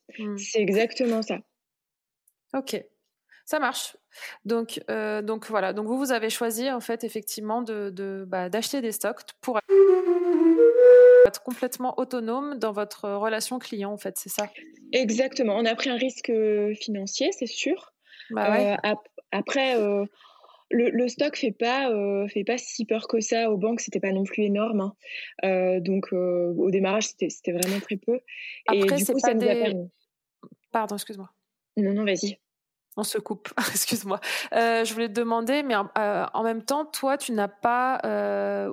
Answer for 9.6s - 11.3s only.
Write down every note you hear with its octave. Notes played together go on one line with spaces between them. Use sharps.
G4
F#4
F4
F4
D#4
E4
A#4
B4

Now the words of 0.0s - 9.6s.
Mmh. C'est exactement ça. Ok. Ça marche. Donc, euh, donc voilà. Donc vous, vous avez choisi en fait effectivement de, de bah, d'acheter des stocks pour